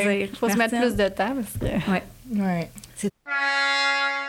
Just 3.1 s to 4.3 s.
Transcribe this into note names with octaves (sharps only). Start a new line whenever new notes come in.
C#4 F5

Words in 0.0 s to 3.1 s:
dire. Il faut se mettre plus de temps parce que... Oui. Ouais. C'est